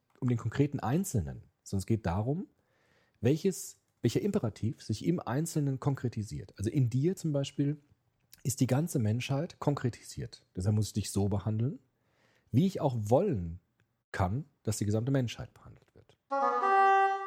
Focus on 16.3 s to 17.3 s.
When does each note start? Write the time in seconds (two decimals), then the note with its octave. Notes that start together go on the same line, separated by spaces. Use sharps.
16.31 C#4
16.41 B3
16.52 B3
16.62 G4